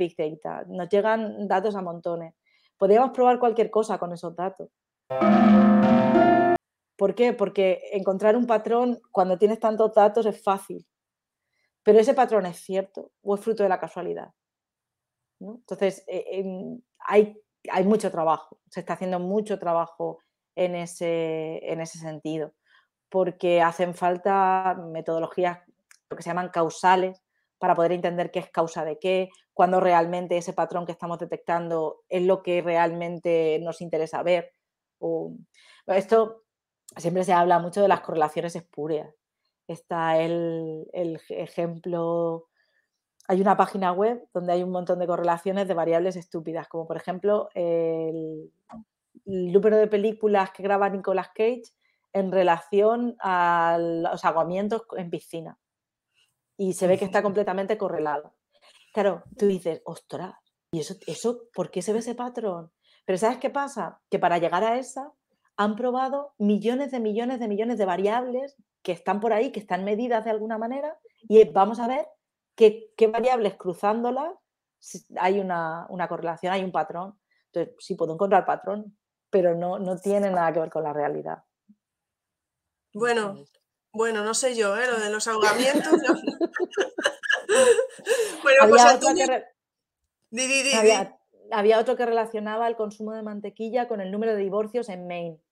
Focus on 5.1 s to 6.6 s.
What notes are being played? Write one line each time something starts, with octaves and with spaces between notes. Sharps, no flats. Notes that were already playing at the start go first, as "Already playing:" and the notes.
Already playing: C3 C4
G#3 F4
A#3
G#3
C4
C3 A#3
F4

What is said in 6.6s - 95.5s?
¿Por qué? Porque encontrar un patrón cuando tienes tantos datos es fácil, pero ese patrón es cierto o es fruto de la casualidad. Entonces, eh, hay, hay, mucho trabajo, se está haciendo mucho trabajo en ese, en ese sentido, porque hacen falta metodologías que se llaman causales para poder entender qué es causa de qué, cuándo realmente ese patrón que estamos detectando es lo que realmente nos interesa ver. esto siempre se habla mucho de las correlaciones espurias. Está el, ejemplo, hay una página web donde hay un montón de correlaciones de variables estúpidas, como por ejemplo el, el número de películas que graba Nicolas Cage en relación a los aguamientos en piscina y se ve que está completamente correlado. Claro, tú dices, ostras, ¿y eso, eso por qué se ve ese patrón? Pero ¿sabes qué pasa? Que para llegar a esa han probado millones de millones de millones de variables que están por ahí, que están medidas de alguna manera, y vamos a ver qué, variables cruzándolas hay una, una, correlación, hay un patrón. Entonces, sí puedo encontrar patrón, pero no, no tiene nada que ver con la realidad. Bueno, bueno, no sé yo, ¿eh? lo de los ahogamientos. bueno, pues había, otro que relacionaba el consumo de mantequilla con el número de divorcios en Maine,